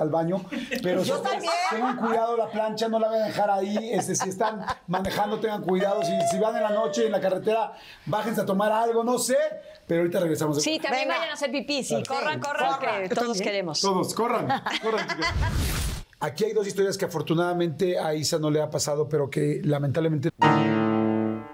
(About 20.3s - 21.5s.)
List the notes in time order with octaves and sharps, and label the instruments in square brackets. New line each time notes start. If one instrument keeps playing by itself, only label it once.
[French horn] A2 [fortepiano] D3 D#3 A#5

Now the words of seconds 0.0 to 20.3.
al baño. Pero si ustedes tengan cuidado la plancha, no la vayan a dejar ahí. Este, si están manejando, tengan cuidado. Si, si van en la noche en la carretera, bájense a tomar algo, no sé. Pero ahorita regresamos. Sí, también Venga. vayan a hacer pipí. Sí, corran, corran, Corran. que todos queremos. Todos, corran, corran. Aquí hay dos historias que afortunadamente a Isa no le ha pasado, pero que lamentablemente